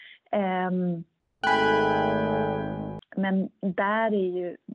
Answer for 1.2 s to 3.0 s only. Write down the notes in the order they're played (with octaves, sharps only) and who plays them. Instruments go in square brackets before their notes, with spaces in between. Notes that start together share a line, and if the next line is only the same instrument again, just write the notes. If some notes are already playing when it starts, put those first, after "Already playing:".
[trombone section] G#1 [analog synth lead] A3 [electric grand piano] G5 G#5 [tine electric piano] B5 F#6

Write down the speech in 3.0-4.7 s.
men där är ju,